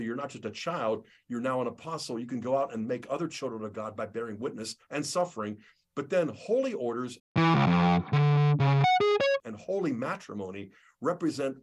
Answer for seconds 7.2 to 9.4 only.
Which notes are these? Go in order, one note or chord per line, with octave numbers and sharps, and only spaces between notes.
E3
C#2
F2
D3
C#3
F#5
G#4
C#5